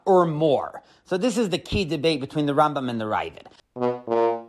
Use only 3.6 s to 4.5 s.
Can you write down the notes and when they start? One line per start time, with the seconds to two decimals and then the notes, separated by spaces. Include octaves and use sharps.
3.77 B2
4.08 A#2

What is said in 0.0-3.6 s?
or more. So this is the key debate between the Rambam and the Ravid.